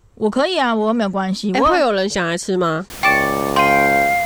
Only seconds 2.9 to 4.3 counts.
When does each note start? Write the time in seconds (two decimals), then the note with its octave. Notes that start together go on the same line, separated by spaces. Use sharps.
3.03 C#2 D5 G5 C#6 D7 E7
3.56 F5 G5 C6 D#7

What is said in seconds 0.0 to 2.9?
我可以啊，我又没有关系。会有人想来吃吗？